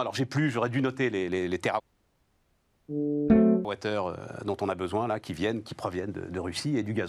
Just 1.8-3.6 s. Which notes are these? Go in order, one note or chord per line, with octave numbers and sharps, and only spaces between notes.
D3
F#3 A3 C4